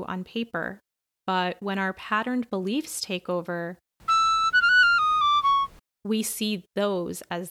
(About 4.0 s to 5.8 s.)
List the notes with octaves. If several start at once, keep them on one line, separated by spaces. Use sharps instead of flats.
E6
F#6
F6
F#6
F6
D#6
D6
C#6